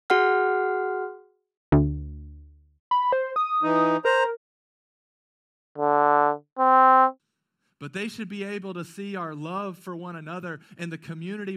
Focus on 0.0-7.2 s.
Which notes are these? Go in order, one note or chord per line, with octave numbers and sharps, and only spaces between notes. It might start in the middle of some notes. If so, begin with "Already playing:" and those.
F#4 G#4 F#5 F6
D2
B5
C5
D#6
E3 D#4
A#4 C5 A#5
D3
C4